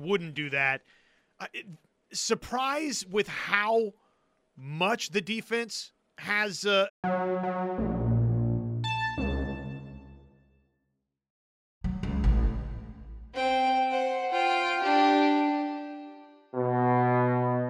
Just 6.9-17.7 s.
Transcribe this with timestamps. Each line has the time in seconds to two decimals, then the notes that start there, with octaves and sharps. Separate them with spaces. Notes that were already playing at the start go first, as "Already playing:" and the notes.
7.04 F#3
7.43 F#3
7.78 A#1
8.84 A5
9.18 C#2
11.84 F#3
12.03 C#2
12.24 A1
13.34 C4 G5
13.91 C5 F#5
14.32 F4 G5
14.82 D4 G4
16.54 B2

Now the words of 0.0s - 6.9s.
wouldn't do that. Uh, surprise with how much the defense has uh,